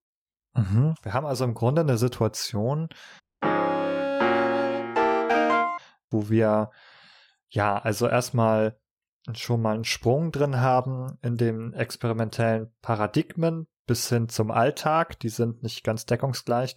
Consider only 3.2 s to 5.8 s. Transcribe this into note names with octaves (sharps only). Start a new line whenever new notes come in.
G#2 F3 G#3 C#4
A#2 F#4
A#3 E4 G4 A5
A#3 D#4 G5
F5 C6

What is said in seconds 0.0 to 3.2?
Mhm. Wir haben also im Grunde eine Situation,